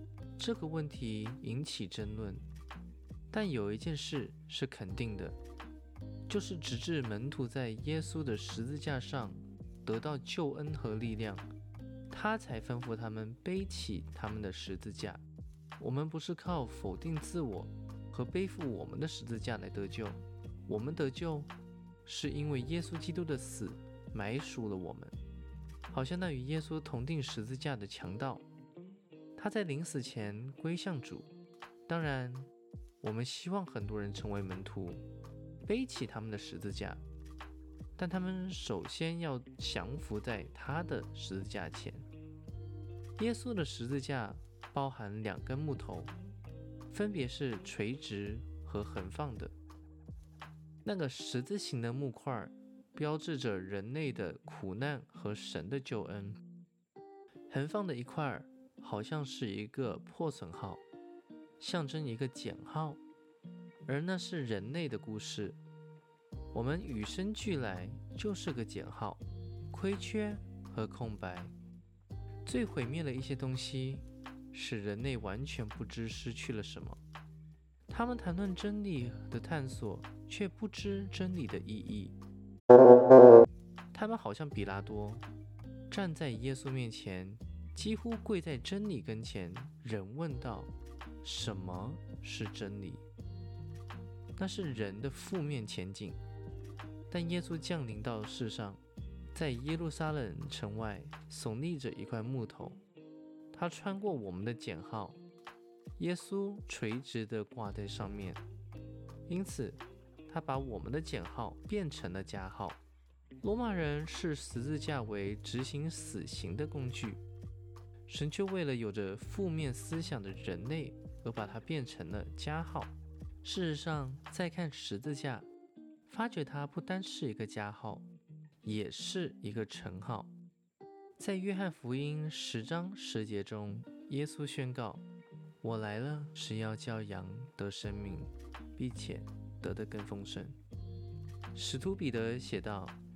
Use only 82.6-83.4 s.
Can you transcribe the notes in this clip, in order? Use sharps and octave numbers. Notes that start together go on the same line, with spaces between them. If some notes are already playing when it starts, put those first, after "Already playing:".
B2
C3
B2
C3
B2
A#2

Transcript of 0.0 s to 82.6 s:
这个问题引起争论。但有一件事是肯定的，就是直至门徒在耶稣的十字架上得到救恩和力量，他才吩咐他们背起他们的十字架。我们不是靠否定自我和背负我们的十字架来得救，我们得救是因为耶稣基督的死埋赎了我们，好像那与耶稣同定十字架的强盗，他在临死前归向主。当然，我们希望很多人成为门徒，背起他们的十字架，但他们首先要降服在他的十字架前。耶稣的十字架。包含两根木头，分别是垂直和横放的。那个十字形的木块标志着人类的苦难和神的救恩。横放的一块好像是一个破损号，象征一个减号，而那是人类的故事。我们与生俱来就是个减号，亏缺和空白。最毁灭的一些东西。使人类完全不知失去了什么。他们谈论真理的探索，却不知真理的意义。